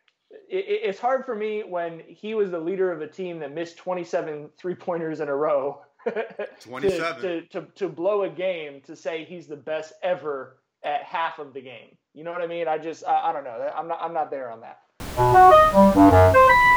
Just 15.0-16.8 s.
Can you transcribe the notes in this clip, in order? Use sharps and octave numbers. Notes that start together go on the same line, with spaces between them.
B2
F#4
D#5
G3
G2
F#2
C5
B5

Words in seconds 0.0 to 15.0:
it, it- it's hard for me when he was the leader of a team that missed 27 three pointers in a row. to- 27. to, to, to blow a game to say he's the best ever at half of the game. You know what I mean? I just I, I don't know. I'm not I'm not there on that.